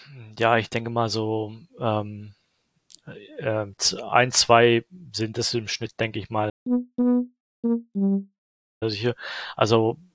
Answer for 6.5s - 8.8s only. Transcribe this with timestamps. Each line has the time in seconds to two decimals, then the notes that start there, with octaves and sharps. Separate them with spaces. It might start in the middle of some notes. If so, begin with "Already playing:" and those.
6.67 B3
6.98 B3
7.64 A#3
7.96 G3